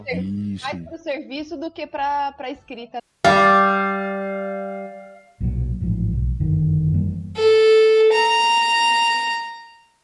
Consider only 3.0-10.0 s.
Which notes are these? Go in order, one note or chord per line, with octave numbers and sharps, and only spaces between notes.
G3 F5
B1 A#2 D3 F#3
A1 G#2 F3
B1
G1 F#2 D3 D#3
F#2 E3 G3 A#3
A4
A#5